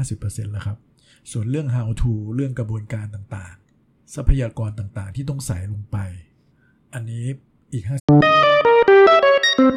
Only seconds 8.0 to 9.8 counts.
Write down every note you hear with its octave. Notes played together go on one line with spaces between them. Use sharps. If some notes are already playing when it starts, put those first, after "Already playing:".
D3
D#5
D5
A#4
G4
E5
C#5
A#6
C4